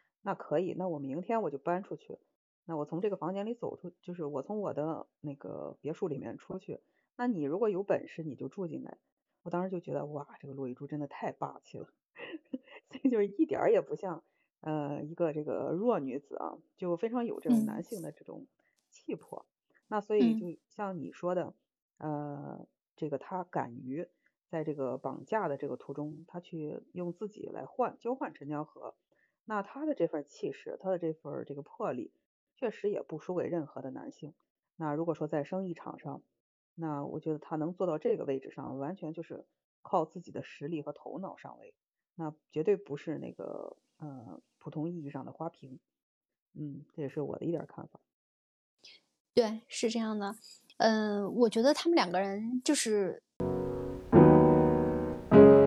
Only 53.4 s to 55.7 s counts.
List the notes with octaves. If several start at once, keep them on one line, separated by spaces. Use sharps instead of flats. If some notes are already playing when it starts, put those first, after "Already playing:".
Already playing: F#2 C#3 F#3 B3
D#2 D#3 F#3 B3 D#4
F#2 C#3 G#3 C#4 G#4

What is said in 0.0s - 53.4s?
：“那可以，那我明天我就搬出去。那我从这个房间里走出，就是我从我的那个别墅里面出去。那你如果有本事，你就住进来。”我当时就觉得哇，这个骆玉珠真的太霸气了，所以 就是一点儿也不像呃一个这个弱女子啊，就非常有这种男性的这种气魄。那所以就像你说的，呃，这个他敢于。在这个绑架的这个途中，他去用自己来换交换陈江河，那他的这份气势，他的这份这个魄力，确实也不输给任何的男性。那如果说在生意场上，那我觉得他能做到这个位置上，完全就是靠自己的实力和头脑上位，那绝对不是那个呃普通意义上的花瓶。嗯，这也是我的一点看法。对，是这样的。嗯，我觉得他们两个人就是。